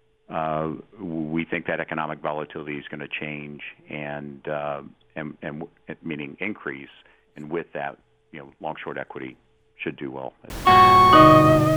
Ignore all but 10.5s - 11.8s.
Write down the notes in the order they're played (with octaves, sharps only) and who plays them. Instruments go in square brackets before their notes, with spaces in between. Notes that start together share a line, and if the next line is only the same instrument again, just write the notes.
[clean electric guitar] G2 A#2 F#4 [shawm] C#6
[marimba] B2 D3 D#4 [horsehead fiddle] D#5